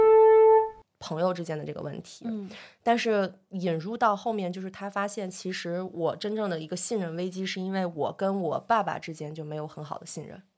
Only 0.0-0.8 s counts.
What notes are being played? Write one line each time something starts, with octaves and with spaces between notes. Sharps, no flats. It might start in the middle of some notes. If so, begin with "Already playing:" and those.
Already playing: A4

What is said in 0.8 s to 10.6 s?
朋友之间的这个问题。嗯，但是引入到后面，就是他发现其实我真正的一个信任危机，是因为我跟我爸爸之间就没有很好的信任。